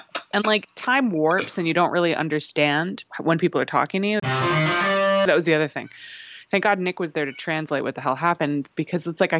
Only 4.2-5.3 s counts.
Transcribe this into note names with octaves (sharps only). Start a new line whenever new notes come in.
C3
F3
D#3
F3
G3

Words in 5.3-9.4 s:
That was the other thing. Thank God Nick was there to translate what the hell happened because it's like I